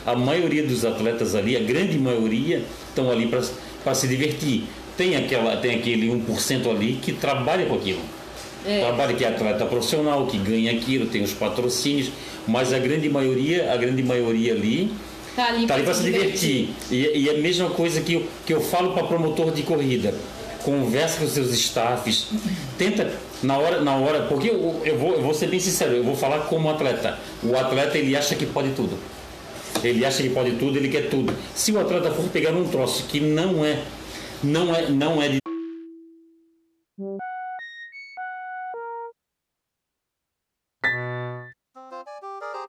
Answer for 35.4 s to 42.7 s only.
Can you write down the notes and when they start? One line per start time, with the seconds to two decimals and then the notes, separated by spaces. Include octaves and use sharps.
35.46 E4
36.98 G3
37.19 F#5
37.59 A#6
37.92 C#7
38.17 F#5
38.74 A#4
40.84 B2 A6 B6
41.75 C4
41.91 C4 F4 C5
42.06 D5 G#5
42.22 G4
42.41 G#4 A#4 D5
42.53 G4 G#4 C5 A#5